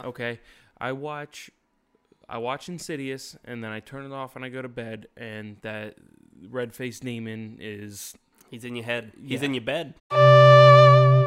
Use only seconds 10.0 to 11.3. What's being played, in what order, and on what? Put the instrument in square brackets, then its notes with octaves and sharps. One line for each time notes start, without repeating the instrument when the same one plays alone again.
[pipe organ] C3 [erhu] D5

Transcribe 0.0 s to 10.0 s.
Okay, I watch, I watch Insidious, and then I turn it off and I go to bed, and that red faced demon is He's in your head. He's Yeah. in your bed.